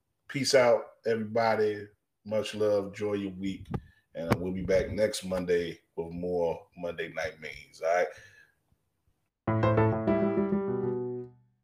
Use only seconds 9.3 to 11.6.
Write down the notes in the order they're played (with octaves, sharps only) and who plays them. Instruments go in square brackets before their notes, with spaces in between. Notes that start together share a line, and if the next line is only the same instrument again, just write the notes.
[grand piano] A2
A2 C5
A2 A4
A2
G3 E4
G3
G3
G3
B2
B2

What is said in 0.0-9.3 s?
Peace out, everybody. Much love. Enjoy your week. And we'll be back next Monday with more Monday night means. All right.